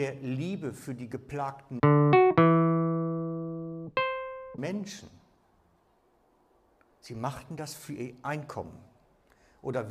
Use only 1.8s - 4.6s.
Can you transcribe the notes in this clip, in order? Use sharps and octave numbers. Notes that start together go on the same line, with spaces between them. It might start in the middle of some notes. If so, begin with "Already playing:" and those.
D3
F#4
E3
C5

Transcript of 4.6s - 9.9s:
Menschen. Sie machten das für ihr Einkommen. Oder